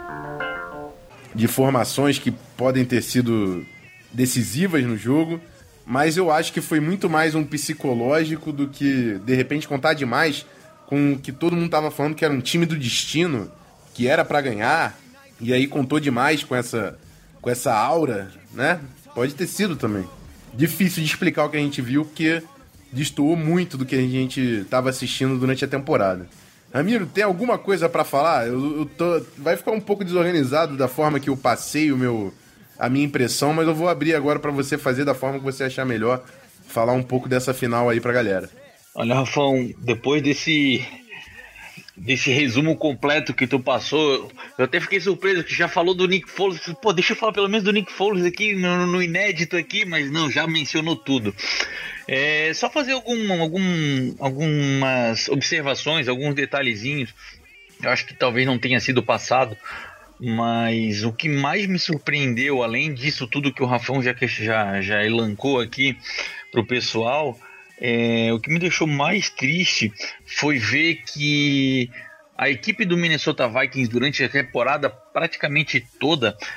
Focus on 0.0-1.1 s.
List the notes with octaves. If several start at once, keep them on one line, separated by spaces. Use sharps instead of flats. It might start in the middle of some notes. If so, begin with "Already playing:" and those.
Already playing: F4
D2
D3
C4 C5 F5
F2
D3